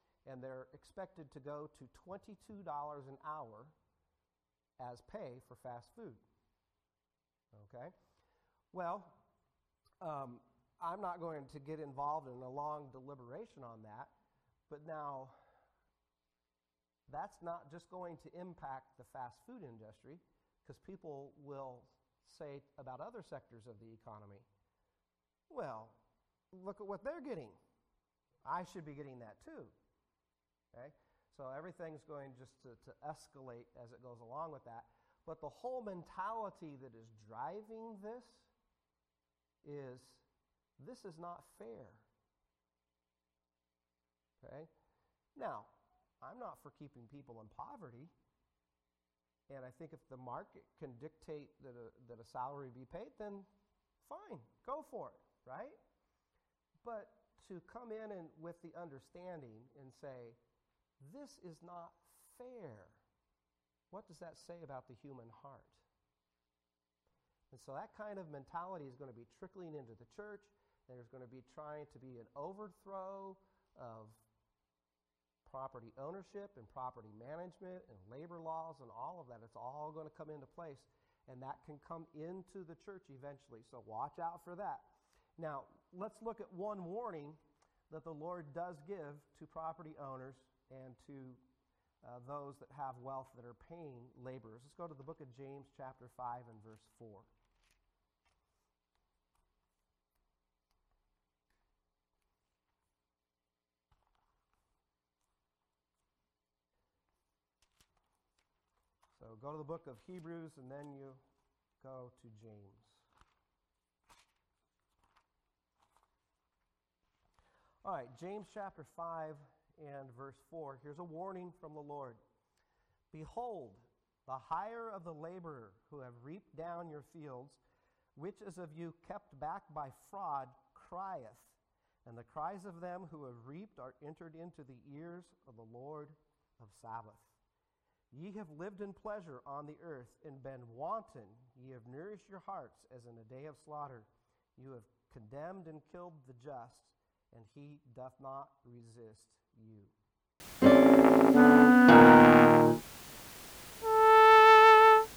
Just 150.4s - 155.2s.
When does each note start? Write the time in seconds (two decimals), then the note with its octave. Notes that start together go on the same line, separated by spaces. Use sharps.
150.62 A1 C4 C#4 D5
151.34 D3 B3
151.88 A#2 D#3
153.85 A4